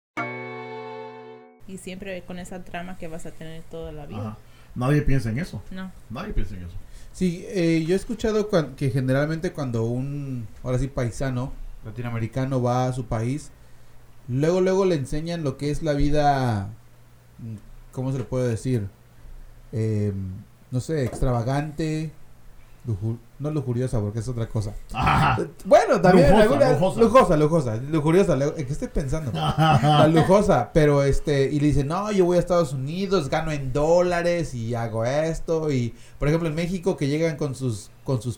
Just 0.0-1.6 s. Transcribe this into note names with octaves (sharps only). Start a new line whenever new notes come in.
B2 D#4 F#4 A4 C5 D5 F5 C#7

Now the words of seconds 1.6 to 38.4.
y siempre con esa trama que vas a tener toda la vida. Ajá. Nadie piensa en eso, No. nadie piensa en eso. Sí, eh, yo he escuchado cuan- que generalmente cuando un, ahora sí, paisano latinoamericano va a su país, luego, luego le enseñan lo que es la vida, mm, ¿cómo se le puede decir? Eh, no sé, extravagante, no lujuriosa porque es otra cosa. Ajá. Bueno, también Lujosa, alguna- lujosa. lujosa, lujosa, lujuriosa, lu- ¿qué estoy pensando? La lujosa, pero este, y le dicen, no, yo voy a Estados Unidos, gano en dólares y hago esto, y por ejemplo en México que llegan con sus, con sus